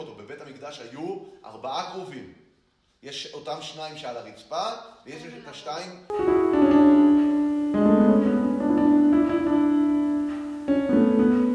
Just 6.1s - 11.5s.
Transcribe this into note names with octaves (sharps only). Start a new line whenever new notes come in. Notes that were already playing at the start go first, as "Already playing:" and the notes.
Already playing: G#4
F#4
E4
D4
C#4
D4
G#3
A3
B3
C#4
B3
C#4
D4
E4
D4
E4
E4
D4
C#4
B3
A3
B3